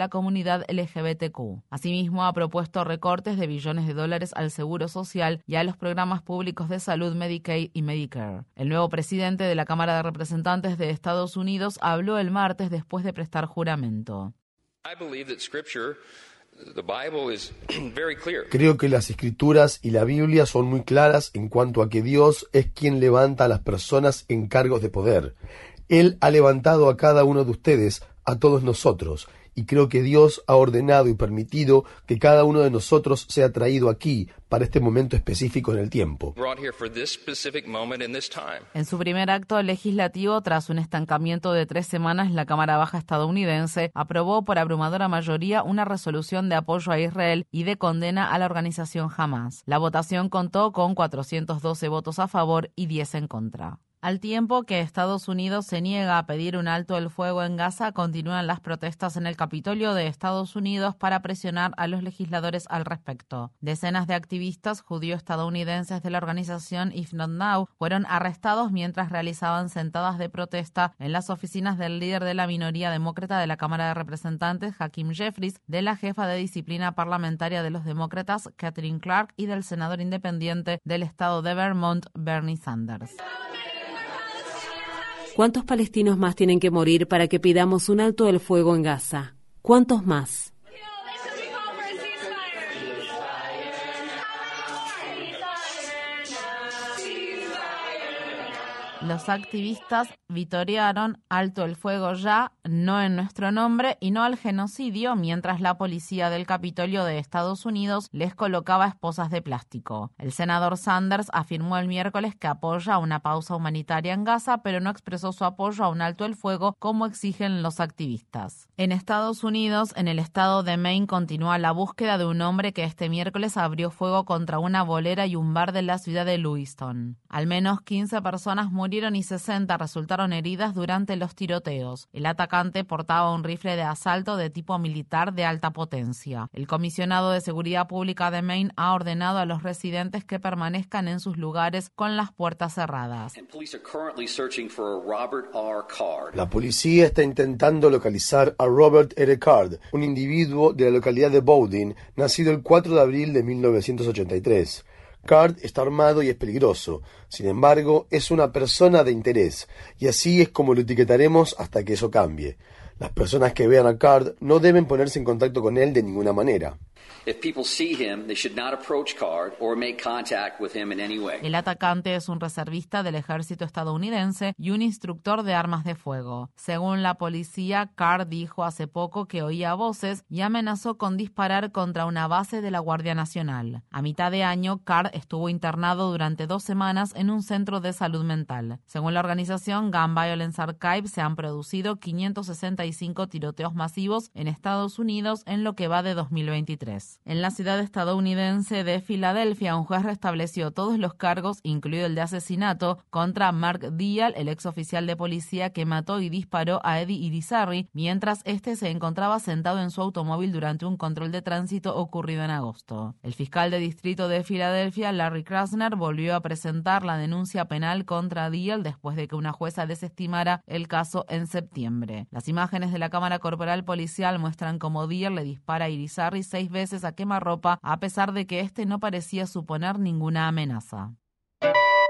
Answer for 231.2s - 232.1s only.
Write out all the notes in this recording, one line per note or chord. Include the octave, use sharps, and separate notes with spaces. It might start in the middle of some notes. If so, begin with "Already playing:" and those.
E3 D4 E4
D5 B5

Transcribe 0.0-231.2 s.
la comunidad LGBTQ. Asimismo, ha propuesto recortes de billones de dólares al seguro social y a los programas públicos de salud Medicaid y Medicare. El nuevo presidente de la Cámara de Representantes de Estados Unidos habló el martes después de prestar juramento. Creo que las escrituras y la Biblia son muy claras en cuanto a que Dios es quien levanta a las personas en cargos de poder. Él ha levantado a cada uno de ustedes, a todos nosotros, y creo que Dios ha ordenado y permitido que cada uno de nosotros sea traído aquí para este momento específico en el tiempo. En su primer acto legislativo, tras un estancamiento de tres semanas, la Cámara Baja estadounidense aprobó por abrumadora mayoría una resolución de apoyo a Israel y de condena a la organización Hamas. La votación contó con 412 votos a favor y 10 en contra. Al tiempo que Estados Unidos se niega a pedir un alto el fuego en Gaza, continúan las protestas en el Capitolio de Estados Unidos para presionar a los legisladores al respecto. Decenas de activistas judío-estadounidenses de la organización If Not Now fueron arrestados mientras realizaban sentadas de protesta en las oficinas del líder de la minoría demócrata de la Cámara de Representantes, Hakim Jeffries, de la jefa de disciplina parlamentaria de los demócratas, Catherine Clark, y del senador independiente del estado de Vermont, Bernie Sanders. ¿Cuántos palestinos más tienen que morir para que pidamos un alto del fuego en Gaza? ¿Cuántos más? Los activistas vitorearon alto el fuego ya, no en nuestro nombre y no al genocidio, mientras la policía del Capitolio de Estados Unidos les colocaba esposas de plástico. El senador Sanders afirmó el miércoles que apoya una pausa humanitaria en Gaza, pero no expresó su apoyo a un alto el fuego como exigen los activistas. En Estados Unidos, en el estado de Maine, continúa la búsqueda de un hombre que este miércoles abrió fuego contra una bolera y un bar de la ciudad de Lewiston. Al menos 15 personas murieron y 60 resultaron heridas durante los tiroteos. El atacante portaba un rifle de asalto de tipo militar de alta potencia. El comisionado de Seguridad Pública de Maine ha ordenado a los residentes que permanezcan en sus lugares con las puertas cerradas. La policía está intentando localizar a Robert R. Card, un individuo de la localidad de Bowdin, nacido el 4 de abril de 1983. Card está armado y es peligroso. Sin embargo, es una persona de interés, y así es como lo etiquetaremos hasta que eso cambie. Las personas que vean a Card no deben ponerse en contacto con él de ninguna manera. El atacante es un reservista del ejército estadounidense y un instructor de armas de fuego. Según la policía, Carr dijo hace poco que oía voces y amenazó con disparar contra una base de la Guardia Nacional. A mitad de año, Carr estuvo internado durante dos semanas en un centro de salud mental. Según la organización Gun Violence Archive, se han producido 565 tiroteos masivos en Estados Unidos en lo que va de 2023. En la ciudad estadounidense de Filadelfia, un juez restableció todos los cargos, incluido el de asesinato, contra Mark Dial, el ex oficial de policía que mató y disparó a Eddie Irizarry mientras este se encontraba sentado en su automóvil durante un control de tránsito ocurrido en agosto. El fiscal de distrito de Filadelfia, Larry Krasner, volvió a presentar la denuncia penal contra Dial después de que una jueza desestimara el caso en septiembre. Las imágenes de la cámara corporal policial muestran cómo Dial le dispara a Irizarry seis veces a quemarropa, a pesar de que este no parecía suponer ninguna amenaza.